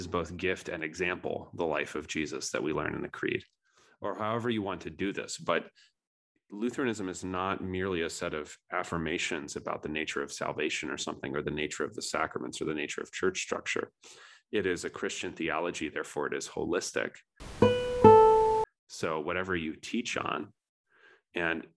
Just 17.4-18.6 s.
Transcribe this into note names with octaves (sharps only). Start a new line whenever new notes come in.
B4
A4